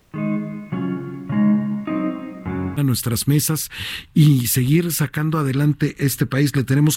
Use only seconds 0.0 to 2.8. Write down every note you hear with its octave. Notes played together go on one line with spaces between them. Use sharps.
D#3 G#3 D#4
C#3 F#3 C#4 F4
C#3 G#3 D#4
F#3 C4 D#4
F#2 C#3 F#3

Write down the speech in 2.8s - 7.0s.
a nuestras mesas y seguir sacando adelante este país. Le tenemos